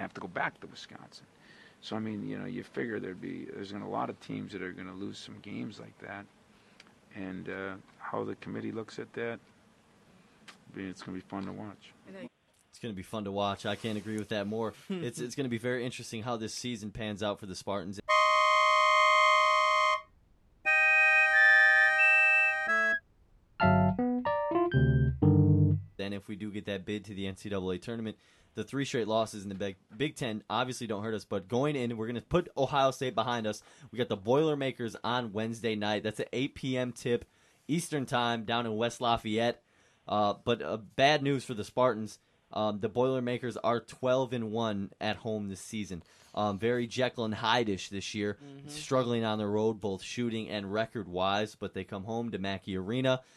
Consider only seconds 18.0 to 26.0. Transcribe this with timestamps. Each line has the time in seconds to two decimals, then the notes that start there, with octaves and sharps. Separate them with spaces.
18.09 D#5 C6 C#6
20.66 D#5 G5 D#7
21.33 A6
21.99 E7
22.68 A3 E5 E6 G#6
23.60 G1 F#3 E5 F5 A5 F6
23.99 B3
24.25 D5 A#5
24.51 E4 F4
24.72 D2 C3 G6
25.22 G2 D3 D#3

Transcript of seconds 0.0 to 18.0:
have to go back to Wisconsin. So I mean, you know, you figure there'd be there's going to be a lot of teams that are going to lose some games like that, and uh, how the committee looks at that, it's going to be fun to watch. Going to be fun to watch. I can't agree with that more. it's it's going to be very interesting how this season pans out for the Spartans,